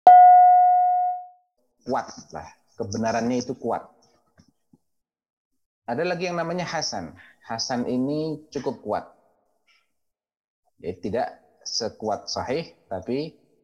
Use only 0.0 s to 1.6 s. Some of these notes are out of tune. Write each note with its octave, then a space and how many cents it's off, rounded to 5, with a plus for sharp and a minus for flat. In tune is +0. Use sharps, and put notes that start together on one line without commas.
F#5 -40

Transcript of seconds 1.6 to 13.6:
kuat lah. Kebenarannya itu kuat. Ada lagi yang namanya hasan. Hasan ini cukup kuat. Ya tidak sekuat sahih tapi